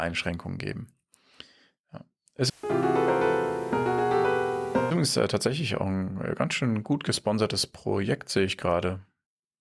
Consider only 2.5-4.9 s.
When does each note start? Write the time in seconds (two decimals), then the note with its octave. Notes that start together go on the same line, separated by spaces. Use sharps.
2.63 G#4
2.69 C3 E3 F4 G4
2.83 F#4 G#4
2.95 A4 B4
3.08 A#4 C5
3.21 A4 B4
3.72 B2 G#4 A#4
3.86 F#4 G#4
3.98 F#4 G#4
4.11 G4 A4
4.23 A4 B4
4.75 B2 A#4 C5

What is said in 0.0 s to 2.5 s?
Einschränkungen geben. Ja. Ist